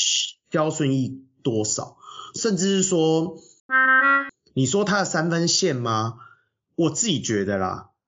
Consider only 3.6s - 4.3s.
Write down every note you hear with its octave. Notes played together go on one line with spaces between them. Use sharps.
C4
C4
C#4